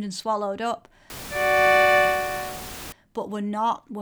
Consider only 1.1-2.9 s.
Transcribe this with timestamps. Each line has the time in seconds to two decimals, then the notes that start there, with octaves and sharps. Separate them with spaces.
1.35 F#4 D5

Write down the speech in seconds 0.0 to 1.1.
and swallowed up,